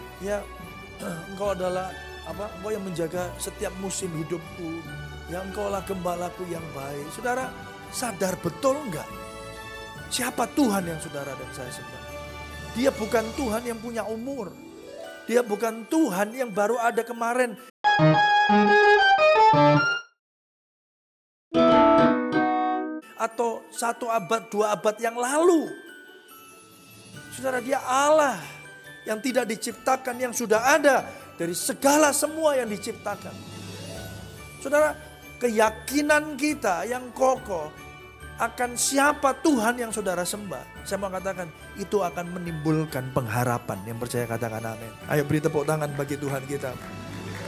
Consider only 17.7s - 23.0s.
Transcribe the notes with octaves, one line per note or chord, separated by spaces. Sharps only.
G#5
D#3
G#5
G#3
G#4
G#4
G5
D#5
A4
D3
F6
B3 E4 D6
A#3 D4
B3 D#4 F#4
D#4 F#4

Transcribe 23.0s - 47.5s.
atau satu abad, dua abad yang lalu. Saudara dia Allah yang tidak diciptakan, yang sudah ada dari segala semua yang diciptakan. Saudara, keyakinan kita yang kokoh akan siapa Tuhan yang saudara sembah. Saya mau katakan itu akan menimbulkan pengharapan. Yang percaya katakan amin. Ayo beri tepuk tangan bagi Tuhan kita.